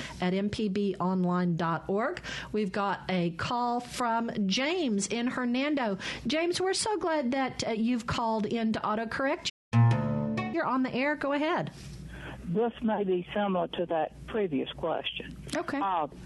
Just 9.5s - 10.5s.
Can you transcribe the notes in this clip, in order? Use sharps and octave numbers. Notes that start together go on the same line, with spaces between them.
A#2
D2
F#4